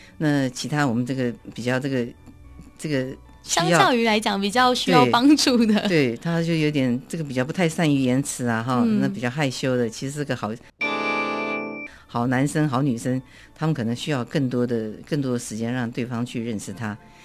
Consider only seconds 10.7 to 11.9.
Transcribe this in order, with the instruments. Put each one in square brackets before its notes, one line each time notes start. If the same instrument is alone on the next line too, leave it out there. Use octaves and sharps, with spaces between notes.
[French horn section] C3 E3 A3 [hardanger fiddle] G#3 D4 [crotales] D7